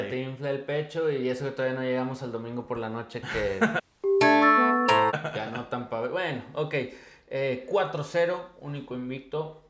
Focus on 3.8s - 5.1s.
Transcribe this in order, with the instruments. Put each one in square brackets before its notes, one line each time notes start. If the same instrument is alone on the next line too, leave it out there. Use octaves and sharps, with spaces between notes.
[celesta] G4
[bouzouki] A3 [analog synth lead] D4 [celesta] A5 G#6
[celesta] C#6 E6 A6
[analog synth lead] B3
[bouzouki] A2 A#5 [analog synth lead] C5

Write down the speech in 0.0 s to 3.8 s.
se te infla el pecho y eso que todavía no llegamos al domingo por la noche que